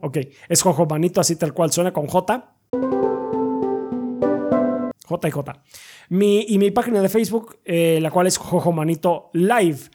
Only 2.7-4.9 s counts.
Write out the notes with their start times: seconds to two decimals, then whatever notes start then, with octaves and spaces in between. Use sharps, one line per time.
2.73 C4 B4
2.82 C5
2.92 G4 B4
3.03 G4 A4
3.33 C4 A4
3.62 G4
3.92 B3
4.22 D4 G4 B4 D5
4.52 B3 C5 E5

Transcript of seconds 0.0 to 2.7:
Ok, es Jojo Manito, así tal cual suena con J.